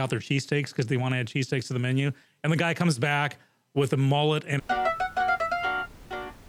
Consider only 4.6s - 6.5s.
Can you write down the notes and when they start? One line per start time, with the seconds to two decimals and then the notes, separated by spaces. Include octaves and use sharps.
4.69 A#3 D4 F#4 F#5
4.85 E5
5.00 F#5
5.17 A#3 D4 F#4 F#5
5.28 F5
5.40 E5
5.51 F5
5.63 A#3 D4 F#4
6.11 A#3 D4 F#4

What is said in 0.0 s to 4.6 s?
out their cheesesteaks because they want to add cheesesteaks to the menu. And the guy comes back with a mullet and